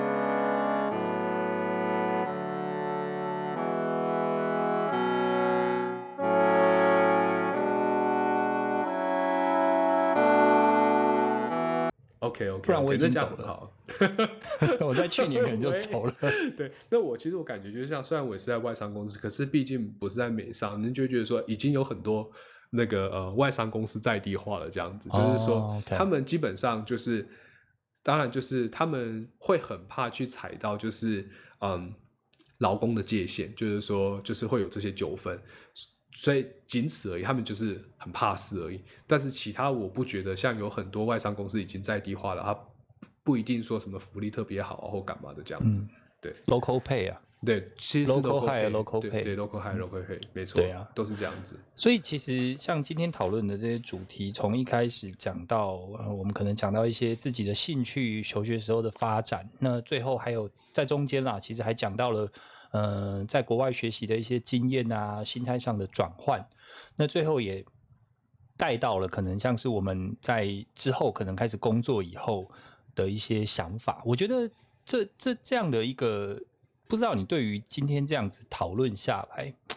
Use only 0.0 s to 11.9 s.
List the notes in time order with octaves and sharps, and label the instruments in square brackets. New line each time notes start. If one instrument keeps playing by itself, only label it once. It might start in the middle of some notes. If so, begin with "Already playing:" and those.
Already playing: [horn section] C#3 G#3 B3 D4
A2 F#3 B3
D3 F#3 A3
E3 G#3 B3 F#4
B2 F#3 C#4
A2 F#3 C#4
B2 G#3 D4 F#4
F#3 C#4 E4
B2 A3 D4 F#4
E3 B3 F#4